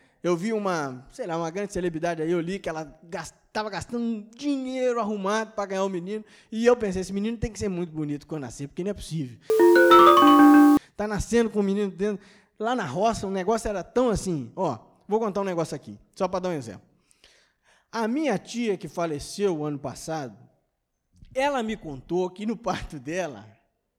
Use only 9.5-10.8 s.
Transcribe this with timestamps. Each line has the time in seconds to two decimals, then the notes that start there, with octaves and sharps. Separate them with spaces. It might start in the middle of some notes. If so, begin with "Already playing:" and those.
Already playing: A4
9.59 F4
9.76 C5 F#6
9.90 F4 E6
9.99 D6
10.07 D5 D#6
10.17 C#6
10.22 D4
10.27 C#6
10.39 D4
10.54 D4